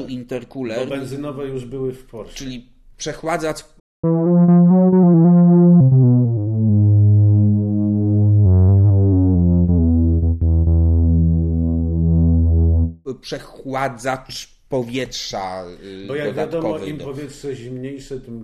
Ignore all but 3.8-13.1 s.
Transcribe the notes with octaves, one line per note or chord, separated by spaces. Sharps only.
E3
F3
F3
F#3
F#3
F3
E3
F3
C3
C3
B2
A#2
G#2
A2
G#2
F#2
G2
G#2
G2
F#2
F2
F2
E2
E2
E2
E2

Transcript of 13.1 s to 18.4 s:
przechładzacz powietrza y, Bo jak wiadomo, im powietrze zimniejsze, tym